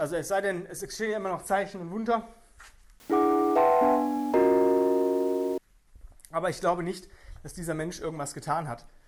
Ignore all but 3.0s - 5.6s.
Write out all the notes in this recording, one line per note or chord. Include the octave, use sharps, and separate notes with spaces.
D4 E4 G#4 F#5 D6
B4 E5 F#5 G5 A5 C6
B3 D4 G#5
C#4 F4 F#4 A#4 D#5 A#5